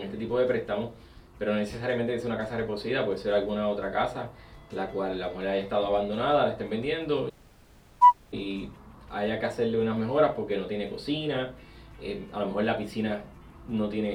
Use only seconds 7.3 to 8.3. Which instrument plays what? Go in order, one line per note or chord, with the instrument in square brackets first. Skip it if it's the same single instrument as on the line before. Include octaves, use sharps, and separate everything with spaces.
[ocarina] B5